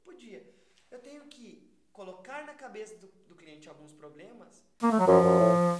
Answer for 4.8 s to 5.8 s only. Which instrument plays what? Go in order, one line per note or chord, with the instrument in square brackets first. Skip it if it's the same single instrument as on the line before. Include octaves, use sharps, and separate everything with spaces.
[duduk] A#3
A3
F#3
[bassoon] F#2 [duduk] F3
[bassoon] F#2
A2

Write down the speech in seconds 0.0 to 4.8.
Podia. Eu tenho que colocar na cabeça do, do cliente alguns problemas